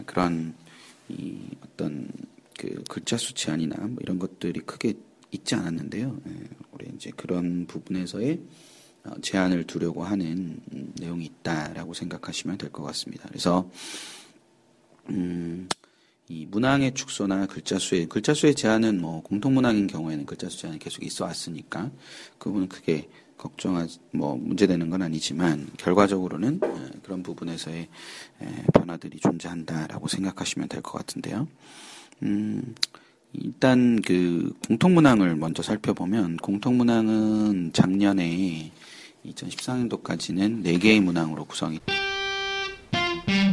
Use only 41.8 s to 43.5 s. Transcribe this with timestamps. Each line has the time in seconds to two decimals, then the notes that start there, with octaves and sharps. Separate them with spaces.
41.89 G4
42.94 F4
43.28 G3